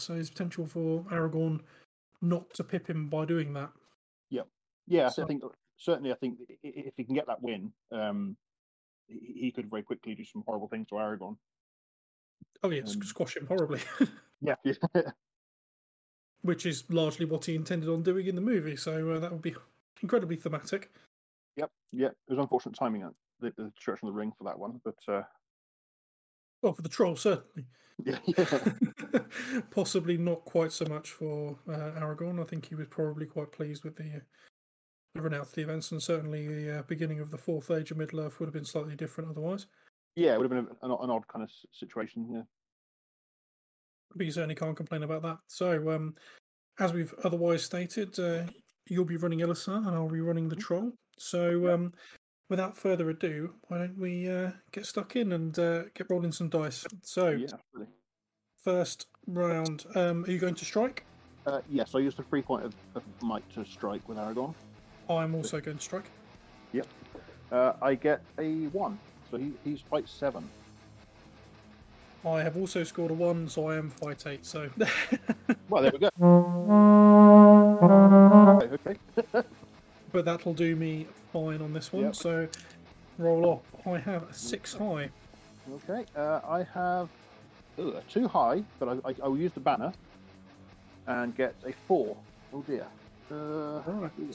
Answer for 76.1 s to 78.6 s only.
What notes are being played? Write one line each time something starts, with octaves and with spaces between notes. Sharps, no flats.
F3
G#3
F3
G3
G3
G#3
G3